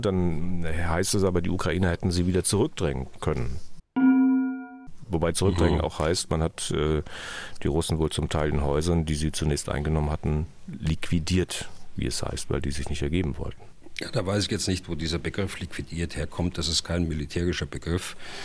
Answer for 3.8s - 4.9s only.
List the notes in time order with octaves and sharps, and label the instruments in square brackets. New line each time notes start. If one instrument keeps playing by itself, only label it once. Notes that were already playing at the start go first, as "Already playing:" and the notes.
[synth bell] C4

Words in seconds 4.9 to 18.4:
Wobei zurückdrängen mhm. auch heißt, man hat äh, die Russen wohl zum Teil in Häusern, die sie zunächst eingenommen hatten, liquidiert, wie es heißt, weil die sich nicht ergeben wollten. Ja, da weiß ich jetzt nicht, wo dieser Begriff liquidiert herkommt. Das ist kein militärischer Begriff.